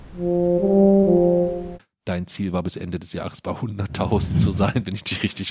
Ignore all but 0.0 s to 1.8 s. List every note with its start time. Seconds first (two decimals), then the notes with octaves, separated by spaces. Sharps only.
0.15 F3
0.60 G3
1.05 F3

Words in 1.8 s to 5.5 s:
Dein Ziel war bis Ende des Jahres bei 100.000 zu sein, wenn ich dich richtig